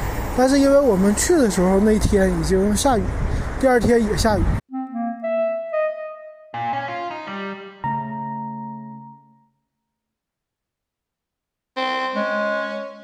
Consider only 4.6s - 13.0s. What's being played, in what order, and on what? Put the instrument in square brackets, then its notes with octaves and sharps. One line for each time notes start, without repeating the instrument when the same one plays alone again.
[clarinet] C4
A#3
E5
D#5
[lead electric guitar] A#2
C#4
F4
D#4
G3
[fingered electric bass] C#3 A3 [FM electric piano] A#5
[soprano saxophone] C4
[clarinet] G#3 [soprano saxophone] C#4